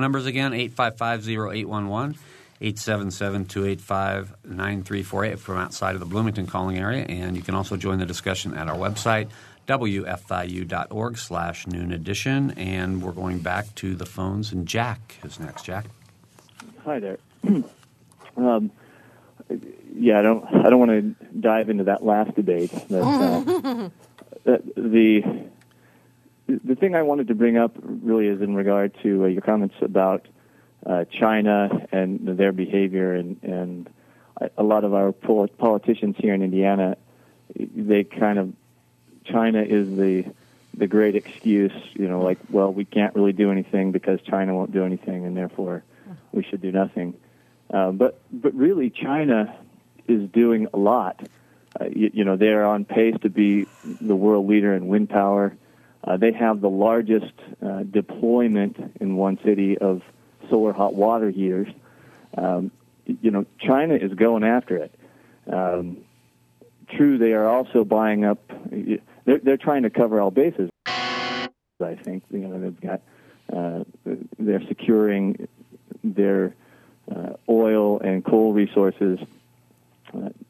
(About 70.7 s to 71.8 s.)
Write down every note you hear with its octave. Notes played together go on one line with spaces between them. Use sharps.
B3 C4 F4 F#4